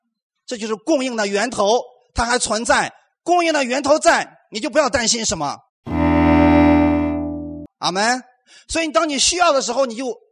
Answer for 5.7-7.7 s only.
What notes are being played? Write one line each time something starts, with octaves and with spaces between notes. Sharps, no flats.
E2 D4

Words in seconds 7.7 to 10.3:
阿门。所以当你需要的时候，你就。